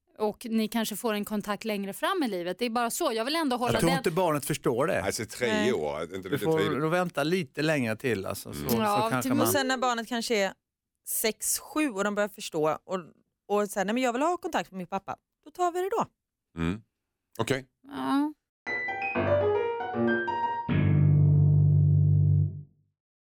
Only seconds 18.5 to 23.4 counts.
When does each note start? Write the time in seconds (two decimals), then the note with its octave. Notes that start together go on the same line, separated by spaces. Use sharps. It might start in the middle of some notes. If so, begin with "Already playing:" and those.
18.67 B6
18.88 G5
19.02 D#7
19.15 G1
19.27 D5
19.41 G#4
19.55 A#4
19.80 F#5
19.93 A#2
20.08 G6
20.27 A#5
20.43 A#5
20.68 G1 F2 G#2 D3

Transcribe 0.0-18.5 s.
och ni kanske får en kontakt längre fram i livet. Det är bara så, jag vill ändå hålla Jag tror den... inte barnet förstår det. Alltså tre Nej. år, inte Du får vänta lite längre till. Alltså, så, Ja, så kanske till- man... Och sen när barnet kanske är 6-7 och de börjar förstå och, och säger nej men jag vill ha kontakt med min pappa, då tar vi det då. Mm. Okej. Ja.